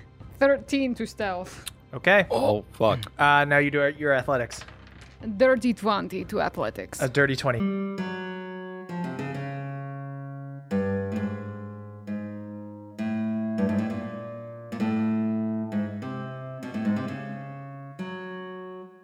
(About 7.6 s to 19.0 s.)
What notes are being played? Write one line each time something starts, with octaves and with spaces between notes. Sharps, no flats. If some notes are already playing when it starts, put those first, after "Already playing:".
Already playing: G3
F#3
F3
C3
C#3
C#3
G2
A2
G#2
G#2
A2
G2
G#2
A2
A#2
A#2
A2
G#2
C3
B2
A2
G#2
C3
C#3
F#3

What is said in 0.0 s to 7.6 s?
13 to stealth. Okay. Oh fuck. Uh, now you do your athletics. Dirty 20 to athletics. A dirty twenty.